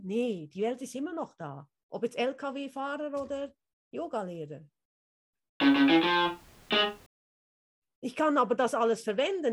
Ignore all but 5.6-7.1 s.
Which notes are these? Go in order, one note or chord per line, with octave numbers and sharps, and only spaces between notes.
C#3
C#3
E3
F3
G#3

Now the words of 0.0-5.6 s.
Nee, die Welt ist immer noch da. Ob jetzt LKW-Fahrer oder Yogalehrer.